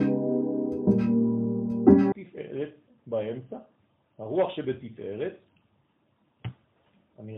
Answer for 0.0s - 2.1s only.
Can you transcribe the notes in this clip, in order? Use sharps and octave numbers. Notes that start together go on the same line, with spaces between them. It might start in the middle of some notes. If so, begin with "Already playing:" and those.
Already playing: C#3 G#3 B3 D#4 G4
A#2 G3 A#3
G3 C#4 G4